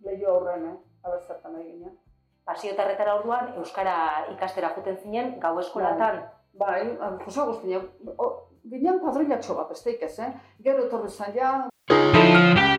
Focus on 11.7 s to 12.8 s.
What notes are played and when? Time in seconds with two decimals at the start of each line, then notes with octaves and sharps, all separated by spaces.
11.90 D#4 F4 G#4 C#5
12.14 F3 D#4 E4 A4
12.35 F6
12.56 C#2 G4 G5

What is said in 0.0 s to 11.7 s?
lehio aurren, eh? Aber zertan nahi ginen. Pasioetarretara orduan, euskara ikastera juten zinen, gau eskolatan. Bai, Jose Agustina, o, ginen kuadrillatxo bat, besteik ez, eh? Gero etorri zen ja,